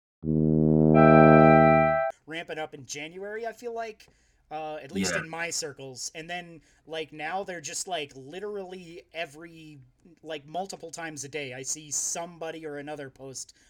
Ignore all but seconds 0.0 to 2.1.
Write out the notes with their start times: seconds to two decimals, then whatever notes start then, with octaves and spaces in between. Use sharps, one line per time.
0.24 D#2
0.93 E5 G5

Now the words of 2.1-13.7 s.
ramping up in January. I feel like. Uh, at least Yeah. in my circles, and then like now they're just like literally every like multiple times a day. I see somebody or another post